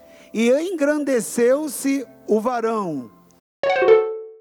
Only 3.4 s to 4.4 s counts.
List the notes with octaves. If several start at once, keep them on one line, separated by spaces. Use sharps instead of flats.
C#5
F#5
C5
F#4
A4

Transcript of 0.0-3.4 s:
E engrandeceu-se o varão,